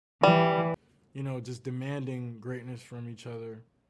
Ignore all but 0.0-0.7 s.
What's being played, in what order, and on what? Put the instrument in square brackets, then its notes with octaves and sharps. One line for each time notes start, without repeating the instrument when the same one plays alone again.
[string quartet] E3 [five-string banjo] G3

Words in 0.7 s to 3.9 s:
you know just demanding greatness from each other.